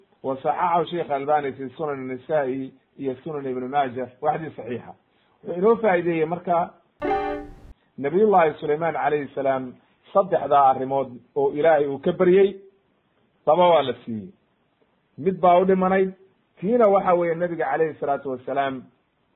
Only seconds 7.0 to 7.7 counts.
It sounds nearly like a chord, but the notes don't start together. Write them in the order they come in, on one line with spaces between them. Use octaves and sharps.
D4 F#4 G#4 G5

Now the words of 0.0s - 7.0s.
wasaxaxahu sheikh albani fi sunan nisaa-i iyo sunan ibn maaja waa xadiid saxiixa. Wuxuu inoo faa'ideeyey marka